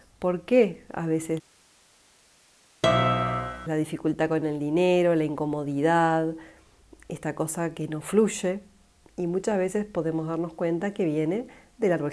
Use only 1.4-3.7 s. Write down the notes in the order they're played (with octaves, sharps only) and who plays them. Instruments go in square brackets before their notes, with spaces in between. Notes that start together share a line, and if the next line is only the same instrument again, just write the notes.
[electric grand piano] B1 C5 D6 [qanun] E5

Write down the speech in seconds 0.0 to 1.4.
por qué a veces